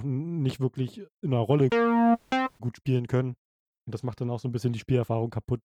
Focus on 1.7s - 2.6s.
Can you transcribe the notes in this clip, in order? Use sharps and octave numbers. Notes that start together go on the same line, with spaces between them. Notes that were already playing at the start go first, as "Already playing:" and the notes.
A#3
C4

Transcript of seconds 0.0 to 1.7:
nicht wirklich in einer Rolle